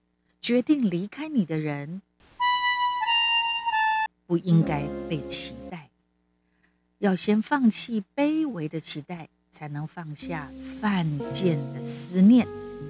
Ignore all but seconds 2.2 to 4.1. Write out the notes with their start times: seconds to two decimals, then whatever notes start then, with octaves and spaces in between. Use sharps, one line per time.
2.40 B5
3.01 A5
3.06 A#5
3.66 A#5
3.72 A5